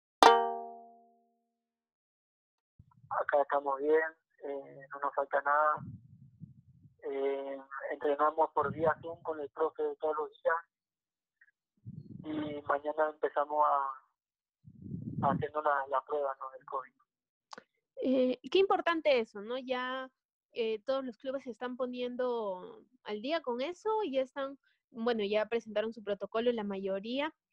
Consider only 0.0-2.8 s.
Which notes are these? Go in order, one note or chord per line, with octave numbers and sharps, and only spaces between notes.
A#3 G4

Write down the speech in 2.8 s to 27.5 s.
acá estamos bien eh, no nos falta nada eh, entrenamos por día Zoom con el profe todos los días y mañana empezamos a, a haciendo la, la prueba ¿no? del COVID Eh, qué importante eso, ¿no? Ya eh, todos los clubes se están poniendo al día con eso y ya están, bueno, ya presentaron su protocolo la mayoría,